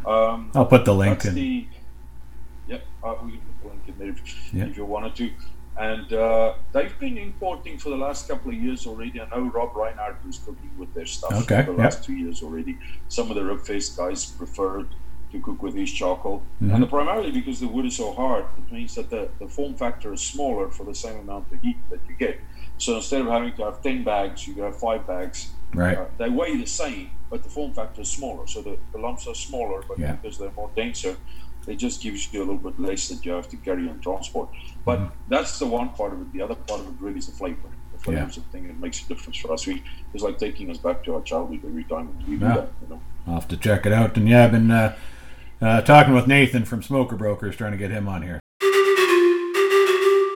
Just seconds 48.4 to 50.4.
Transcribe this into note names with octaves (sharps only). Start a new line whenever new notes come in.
G4
G4
G4
F#4
F4
G4
G4
F#4
G4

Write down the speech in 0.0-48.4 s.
Um, I'll put the link in. the yeah. Uh, we can put the link in there if, Yeah. if you wanted to. And uh, they've been importing for the last couple of years already. I know Rob Reinhardt was cooking with their stuff Okay, for the yeah. last two years already. Some of the Ribfest guys prefer to cook with his charcoal, Mm-hmm. and primarily because the wood is so hard, it means that the, the form factor is smaller for the same amount of heat that you get. So instead of having to have 10 bags, you can have five bags. Right. Uh, they weigh the same, but the form factor is smaller. So the, the lumps are smaller, but Yeah. because they're more denser, it just gives you a little bit less that you have to carry and transport. But Mm-hmm. that's the one part of it. The other part of it really is the flavor. The flavor is the thing that makes a difference for us. We, it's like taking us back to our childhood every time we do Yeah. that. You know? I'll have to check it out. And yeah, I've been uh, uh, talking with Nathan from Smoker Brokers, trying to get him on here.